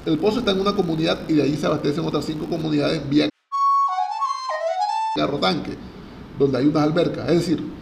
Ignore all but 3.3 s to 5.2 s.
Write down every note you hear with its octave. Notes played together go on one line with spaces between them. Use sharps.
C#6
F#5
G#5
A5
C#6
C6
D#5
E5
F#5
G#5
A5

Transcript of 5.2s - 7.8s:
carro tanque, donde hay unas albercas. Es decir,